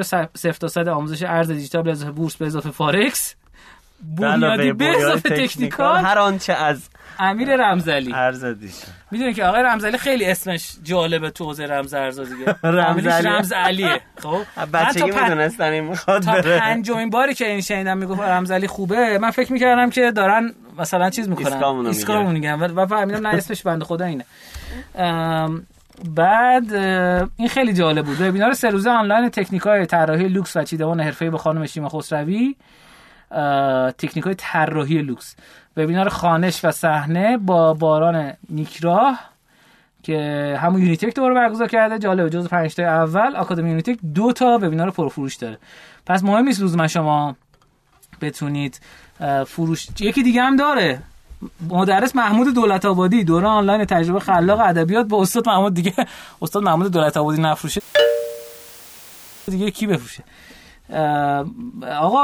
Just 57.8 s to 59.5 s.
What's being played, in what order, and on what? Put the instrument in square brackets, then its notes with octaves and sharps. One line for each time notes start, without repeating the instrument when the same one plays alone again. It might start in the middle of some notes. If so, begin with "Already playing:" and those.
[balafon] A#4 D5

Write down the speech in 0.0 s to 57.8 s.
صفر تا صد آموزش ارز دیجیتال به اضافه بورس به اضافه فارکس بنیادی به اضافه تکنیکال. هر آنچه از امیر رمزلی ارز می‌دونی که آقای رمزلی خیلی اسمش جالبه تو حوزه رمز ارزا دیگه. رمزلی رمز علیه خب؟ بچگی می‌دونستن این می‌خواد تا پنجمین باری که این شنیدم می‌گفت رمزلی خوبه من فکر می‌کردم که دارن مثلا چیز می‌کنن. ایسکامونو میگن. و فهمیدم نه اسمش بنده خدا اینه. بعد این خیلی جالب بود. وبینار سه روزه آنلاین تکنیکای طراحی لوکس و چیدمان حرفه‌ای به خانم شیما خسروی تکنیکای طراحی لوکس. وبینار خوانش و صحنه با باران نیکراه که همون یونیتک دوباره برگزار کرده جالب جز پنج تا اول آکادمی یونیتک دو تا وبینار پرفروش داره. پس مهم نیست من شما بتونید فروش. یکی دیگه هم داره. مدرس محمود دولت آبادی. دوره آنلاین تجربه خلاق ادبیات با استاد محمود دیگه. استاد محمود دولت آبادی نفروشه